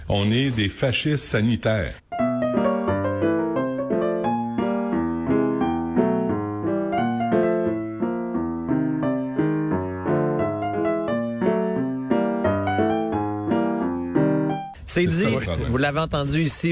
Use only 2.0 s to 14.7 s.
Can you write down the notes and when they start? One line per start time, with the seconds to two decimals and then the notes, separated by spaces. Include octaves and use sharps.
2.12 F5
2.19 B2 E5
2.42 D#5
2.54 G3 A#3
2.64 C#5
2.88 G2 D5
3.04 C5
3.22 E3 A3 B4
3.39 A#4
3.55 C3 C5
3.78 C#5
3.90 F3 A3
4.02 D5
4.24 A#2 G#5
4.58 G3 A#3
4.92 E2
5.27 C3 E3 G#3
5.61 E2 G5
5.95 B2 F#3 A3
6.29 G#2
6.63 E3 G3
6.92 F5
6.98 A#2 F#5
7.20 F5
7.32 F3 A3
7.43 E5
7.66 A2
8.00 F3 A#3
8.34 E2
8.68 C3 D#3
9.02 C3 D5
9.36 D#3 G#3
9.71 F#2
10.06 D3 F3 A3
10.39 G#2 E5
10.62 F5
10.73 E3 G#3
10.85 E5
11.08 A#2 D5
11.41 F#3 A3
11.76 C3
12.10 E3 G3 A#3
12.44 G2 D#5
12.67 F#5
12.78 E3 A3
12.90 G5
13.12 G#2 G#5
13.47 E3 G3 A#3
13.81 F2
14.15 C3 D#3 G3
14.49 G5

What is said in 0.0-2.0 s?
On est des fascistes sanitaires.